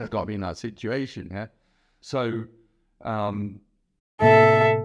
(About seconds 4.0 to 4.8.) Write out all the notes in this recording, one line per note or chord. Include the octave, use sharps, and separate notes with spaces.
A2 C3 A#3 A4 E5